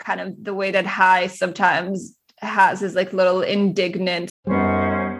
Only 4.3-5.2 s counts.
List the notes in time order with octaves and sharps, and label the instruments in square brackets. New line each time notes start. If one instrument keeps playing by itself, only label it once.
[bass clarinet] F#2 [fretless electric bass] G3 B3 [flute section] C#4 D#4 C5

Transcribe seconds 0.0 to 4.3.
kind of the way that Hai sometimes has his like little indignant